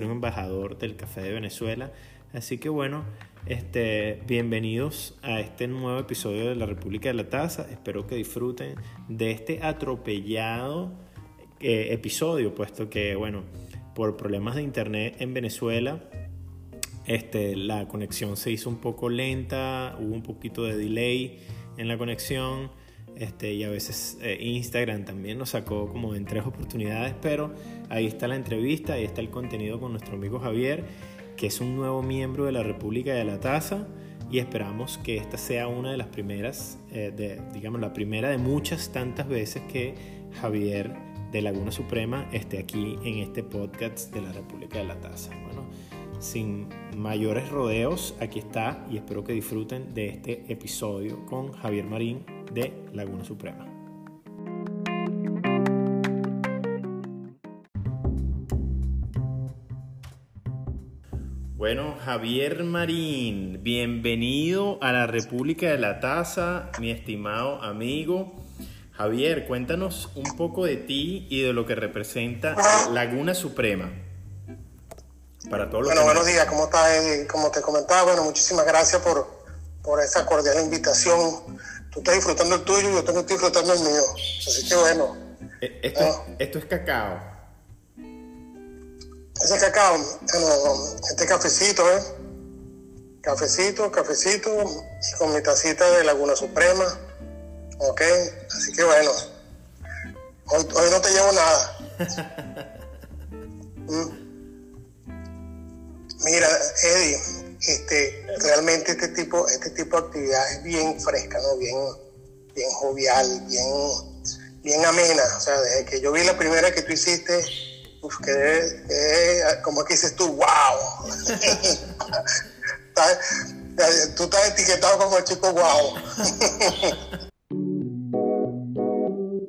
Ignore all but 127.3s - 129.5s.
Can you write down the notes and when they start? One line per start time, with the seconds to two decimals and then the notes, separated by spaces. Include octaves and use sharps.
127.51 D3 F#3
127.82 B2
128.13 G#3 B3 D#4 F#4
128.45 B2
128.76 G#3 B3 D#4 F#4
129.07 G3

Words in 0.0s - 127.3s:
un embajador del café de Venezuela. Así que bueno, este, bienvenidos a este nuevo episodio de la República de la Taza. Espero que disfruten de este atropellado eh, episodio, puesto que bueno, por problemas de internet en Venezuela, este, la conexión se hizo un poco lenta, hubo un poquito de delay en la conexión. Este, y a veces eh, Instagram también nos sacó como en tres oportunidades, pero ahí está la entrevista, ahí está el contenido con nuestro amigo Javier, que es un nuevo miembro de la República de la Taza y esperamos que esta sea una de las primeras, eh, de, digamos, la primera de muchas tantas veces que Javier de Laguna Suprema esté aquí en este podcast de la República de la Taza. Bueno, sin mayores rodeos, aquí está y espero que disfruten de este episodio con Javier Marín de Laguna Suprema. Bueno, Javier Marín, bienvenido a la República de la Taza, mi estimado amigo. Javier, cuéntanos un poco de ti y de lo que representa Laguna Suprema. Para todos los bueno, buenos días, ¿cómo estás? Eh, como te comentaba, bueno, muchísimas gracias por, por esa cordial invitación tú estás disfrutando el tuyo y yo estoy disfrutando el mío. Así que bueno. Eh, esto, es, esto es cacao. Ese cacao, bueno, este cafecito, ¿eh? Cafecito, cafecito, y con mi tacita de Laguna Suprema. Ok, así que bueno. Hoy, no te llevo nada. Mm. Mira, Eddie, este, realmente este tipo, este tipo de actividad es bien fresca, ¿no? Bien, bien jovial, bien, bien amena. O sea, desde que yo vi la primera que tú hiciste, uf, quedé, como que dices tú, wow. tú estás etiquetado como el chico wow.